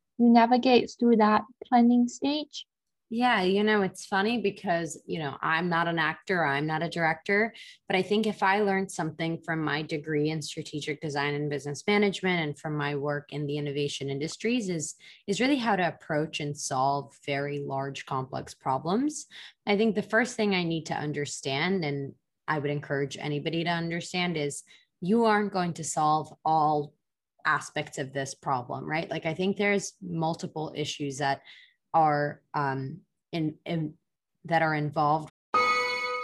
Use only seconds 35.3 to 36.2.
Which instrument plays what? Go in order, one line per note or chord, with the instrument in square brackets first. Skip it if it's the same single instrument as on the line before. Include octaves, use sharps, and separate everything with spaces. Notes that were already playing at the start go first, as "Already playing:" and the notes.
[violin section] B4 C#7 [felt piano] D#6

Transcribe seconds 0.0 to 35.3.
you navigate through that planning stage? Yeah, you know, it's funny because, you know, I'm not an actor, I'm not a director, but I think if I learned something from my degree in strategic design and business management and from my work in the innovation industries is is really how to approach and solve very large complex problems. I think the first thing I need to understand and I would encourage anybody to understand is you aren't going to solve all aspects of this problem, right? Like I think there's multiple issues that are um, in, in that are involved